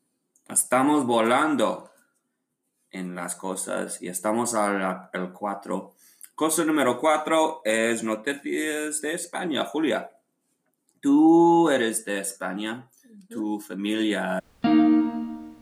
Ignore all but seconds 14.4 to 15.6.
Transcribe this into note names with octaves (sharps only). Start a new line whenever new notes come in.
A#3 D#4 F5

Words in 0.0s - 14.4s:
Estamos volando en las cosas y estamos al el cuatro. Cosa número cuatro es noticias de España, Julia. Tú eres de España, tu familia